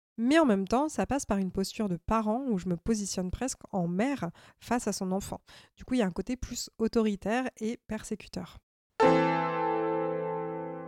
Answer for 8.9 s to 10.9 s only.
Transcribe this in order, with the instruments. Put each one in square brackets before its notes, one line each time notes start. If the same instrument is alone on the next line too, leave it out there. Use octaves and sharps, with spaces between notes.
[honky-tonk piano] E3 C4 A4